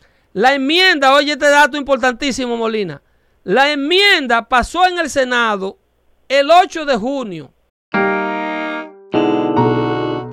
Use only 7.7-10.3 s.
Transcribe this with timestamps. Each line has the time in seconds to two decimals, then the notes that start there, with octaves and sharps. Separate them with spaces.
7.94 G3 A#3 D#4
9.14 B2 D3 G#3 D#4 E4 G#4
9.57 B1 F#4 A#5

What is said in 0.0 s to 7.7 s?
la enmienda, oye este dato importantísimo, Molina. La enmienda pasó en el Senado el 8 de junio